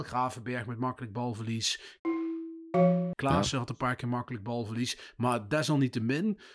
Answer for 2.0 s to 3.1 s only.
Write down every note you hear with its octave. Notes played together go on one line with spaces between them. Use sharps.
E4
F3 F#4 F5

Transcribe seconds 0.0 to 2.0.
Gravenberg met makkelijk balverlies.